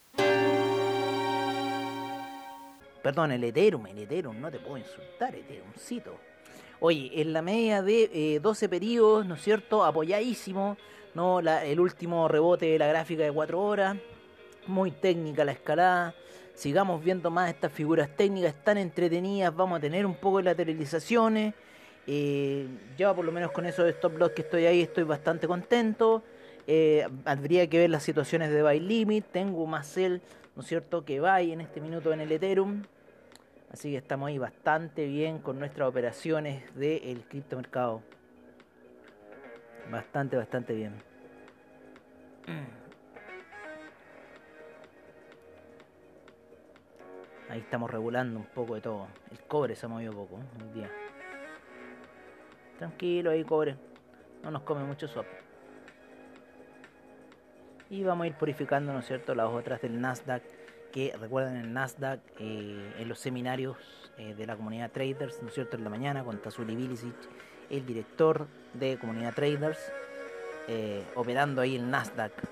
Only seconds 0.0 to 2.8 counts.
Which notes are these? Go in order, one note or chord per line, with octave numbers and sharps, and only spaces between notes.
A#2 C#4 D4 G4 G5 A#5